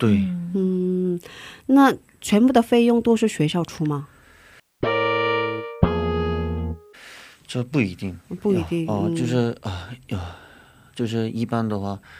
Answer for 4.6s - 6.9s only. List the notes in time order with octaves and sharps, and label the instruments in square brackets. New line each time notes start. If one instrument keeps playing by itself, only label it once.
[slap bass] A2 [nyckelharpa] A#4 D5
[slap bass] E2 F3 A#3 [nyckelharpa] G#4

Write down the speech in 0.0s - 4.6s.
对，嗯。嗯，那全部的费用都是学校出吗？